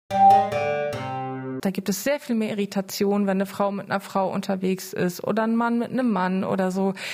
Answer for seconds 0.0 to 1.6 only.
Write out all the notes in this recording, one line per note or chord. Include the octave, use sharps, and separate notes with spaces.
G3
G#3
D3
C3